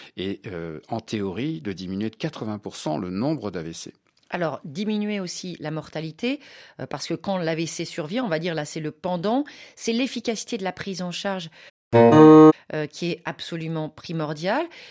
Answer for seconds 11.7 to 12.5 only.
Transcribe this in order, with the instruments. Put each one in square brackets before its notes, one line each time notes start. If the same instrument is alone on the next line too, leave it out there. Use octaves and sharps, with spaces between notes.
[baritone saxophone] A#2
D#3